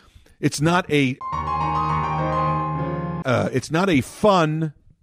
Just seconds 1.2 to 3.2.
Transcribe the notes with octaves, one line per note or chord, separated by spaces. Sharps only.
C6
D#2 A#5 C#6
G#5 C6
D#3 A#5 C#6
C6 D#6
D#2 A#5 C#6
G5 A#5
D#3 C5 D#5
G#5 C6
D#2
C#3 F3